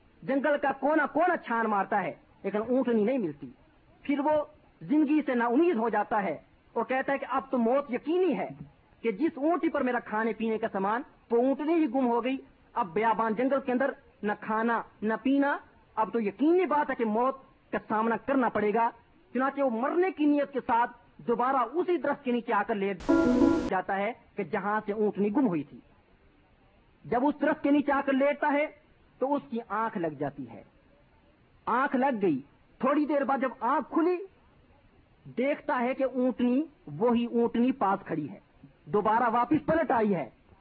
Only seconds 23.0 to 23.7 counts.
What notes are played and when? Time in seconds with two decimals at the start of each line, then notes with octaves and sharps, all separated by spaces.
23.09 C#4 E4
23.25 B3 D#4
23.41 C#4 E4